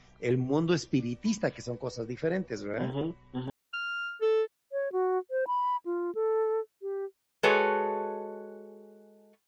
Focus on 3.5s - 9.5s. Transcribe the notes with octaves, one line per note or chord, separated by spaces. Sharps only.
F6
A4
C#5
F#4
C5
B5
F4
A4
G4
G#3 F#4 G#4 A4 B4 C#5